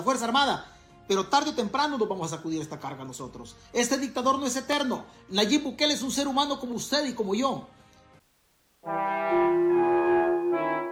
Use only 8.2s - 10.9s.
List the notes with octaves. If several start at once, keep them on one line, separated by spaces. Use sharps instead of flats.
E3 G3
F4
E2 G#5
D#3 C#4 E4